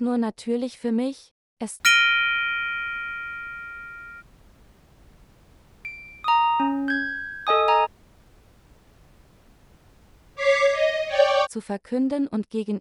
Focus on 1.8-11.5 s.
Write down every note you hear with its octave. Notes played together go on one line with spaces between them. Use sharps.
F6 A#6 D7 D#7 G7
D7
A#5 D#6
C#4
G6 G#6
A4 D#5 G#5 D#6
G#5 A#5
C#5 D6 B6 C7
D#5
C#5 D5 G5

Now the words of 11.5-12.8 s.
zu verkünden und gegen